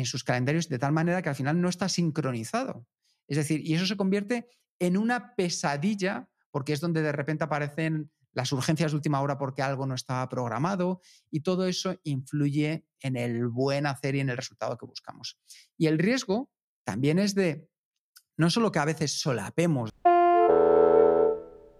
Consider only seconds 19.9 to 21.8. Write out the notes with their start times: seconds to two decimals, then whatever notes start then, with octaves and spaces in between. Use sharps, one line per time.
20.05 F4
20.34 A4
20.48 E2